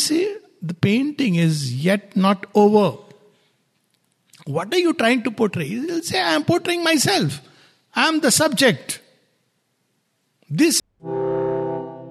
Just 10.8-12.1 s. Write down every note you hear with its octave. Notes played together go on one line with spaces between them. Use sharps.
C3 E3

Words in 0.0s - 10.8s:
say? The painting is yet not over. What are you trying to portray? He'll say, I am portraying myself. I am the subject. This